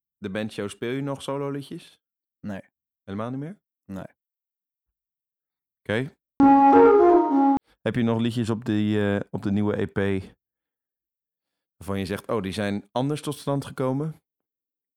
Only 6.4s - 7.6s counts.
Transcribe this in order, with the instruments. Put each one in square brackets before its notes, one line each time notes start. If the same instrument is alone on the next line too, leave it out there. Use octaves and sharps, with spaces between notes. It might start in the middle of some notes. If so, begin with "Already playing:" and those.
Already playing: [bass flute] C#4
A#4
G#4
F4
D#4
C#4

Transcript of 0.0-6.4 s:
de bandshow speel je nog solo liedjes? Nee. Helemaal niet meer? Nee. Oké.